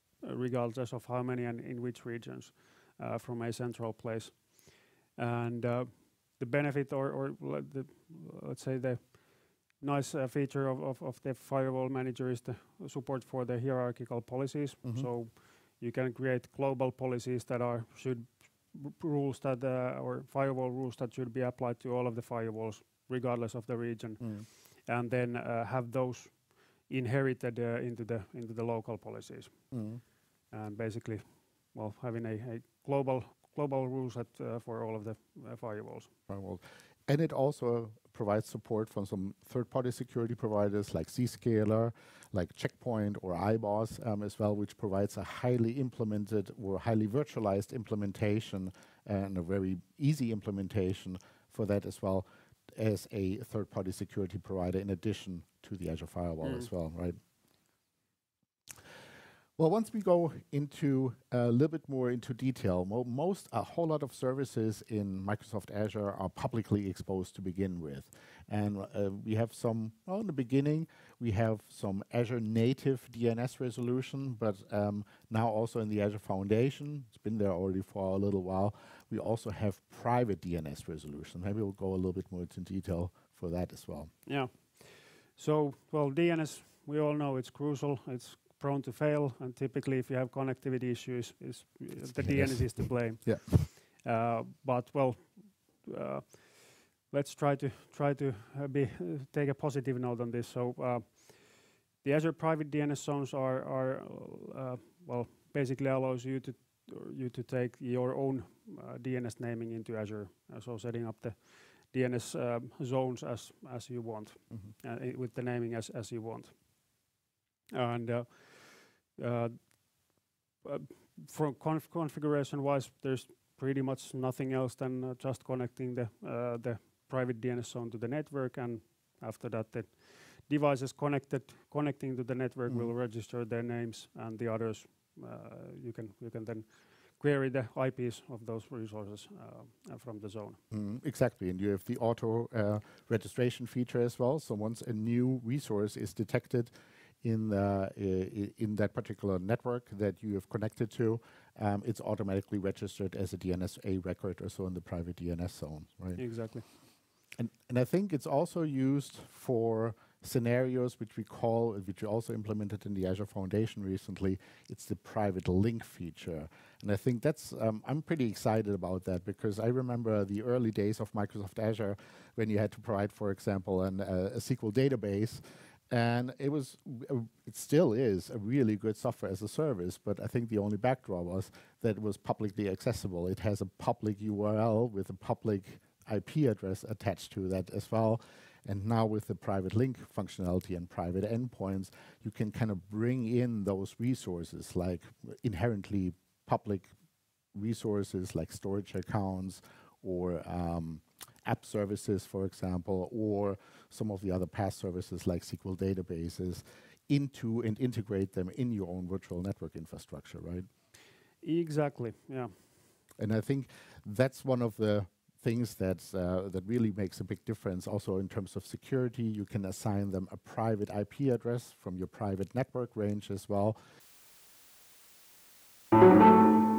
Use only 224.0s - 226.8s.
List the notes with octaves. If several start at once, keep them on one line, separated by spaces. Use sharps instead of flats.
A2
F#3
G#2
A3